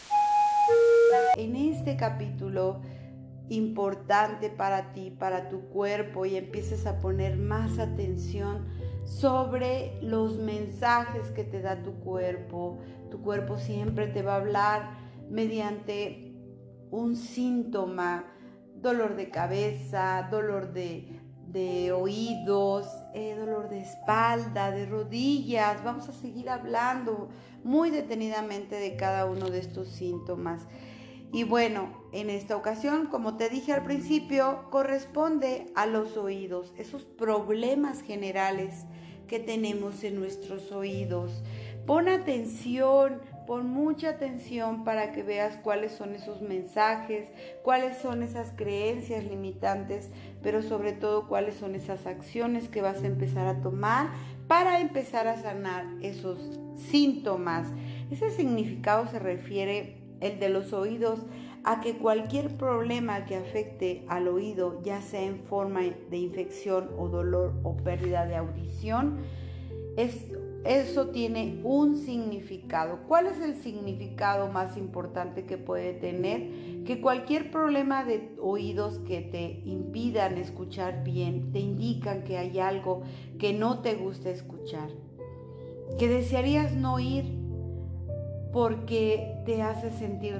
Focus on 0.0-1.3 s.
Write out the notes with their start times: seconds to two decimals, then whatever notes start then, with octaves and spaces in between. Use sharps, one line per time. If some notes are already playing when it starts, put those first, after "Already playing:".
0.11 G#5
0.68 A#4
1.12 F#5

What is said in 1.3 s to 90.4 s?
en este capítulo importante para ti, para tu cuerpo y empieces a poner más atención sobre los mensajes que te da tu cuerpo. Tu cuerpo siempre te va a hablar mediante un síntoma, dolor de cabeza, dolor de, oídos, eh, dolor de espalda, de rodillas. Vamos a seguir hablando muy detenidamente de cada uno de estos síntomas. Y bueno, en esta ocasión, como te dije al principio, corresponde a los oídos, esos problemas generales que tenemos en nuestros oídos. Pon atención, pon mucha atención para que veas cuáles son esos mensajes, cuáles son esas creencias limitantes, pero sobre todo cuáles son esas acciones que vas a empezar a tomar para empezar a sanar esos síntomas. Ese significado se refiere el de los oídos, a que cualquier problema que afecte al oído, ya sea en forma de infección o dolor o pérdida de audición, eso tiene un significado. ¿Cuál es el significado más importante que puede tener? Que cualquier problema de oídos que te impidan escuchar bien, te indican que hay algo que no te gusta escuchar, que desearías no oír porque te hace sentir